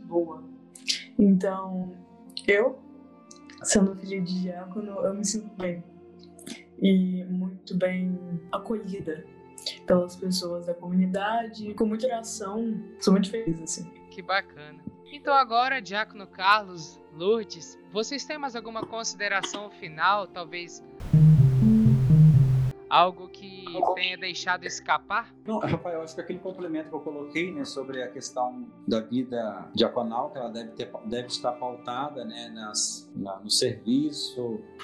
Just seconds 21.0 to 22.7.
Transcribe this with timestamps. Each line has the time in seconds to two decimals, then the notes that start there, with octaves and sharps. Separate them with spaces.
21.13 D#3
21.38 C3
21.62 A3
21.85 C3
22.10 D#3
22.34 C3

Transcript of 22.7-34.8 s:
Algo que tenha deixado escapar? Não, Rafael, acho que aquele complemento que eu coloquei, né, sobre a questão da vida diaconal, que ela deve, ter, deve estar pautada, né, nas, na, no serviço